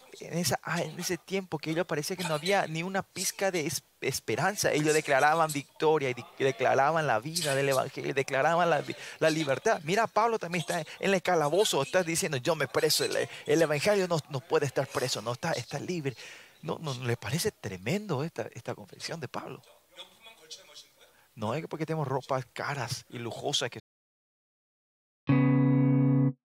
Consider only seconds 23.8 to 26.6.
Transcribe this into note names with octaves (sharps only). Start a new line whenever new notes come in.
C#3 B3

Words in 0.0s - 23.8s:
ah, en ese tiempo que ellos parecía que no había ni una pizca de es- esperanza, ellos declaraban victoria y de- declaraban la vida del Evangelio, declaraban la libertad. Mira, Pablo también está en el calabozo, está diciendo, yo me preso, el, el Evangelio no, no puede estar preso, no está, está libre. ¿No, no, ¿Le parece tremendo esta, esta confesión de Pablo? No es porque tenemos ropas caras y lujosas que